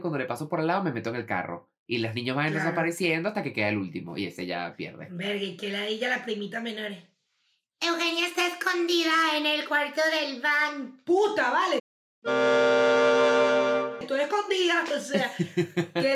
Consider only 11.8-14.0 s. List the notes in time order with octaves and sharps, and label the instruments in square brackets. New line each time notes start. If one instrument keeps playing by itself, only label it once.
[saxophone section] C3 A3 A#4 D5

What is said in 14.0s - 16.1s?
estoy escondida. O sea, que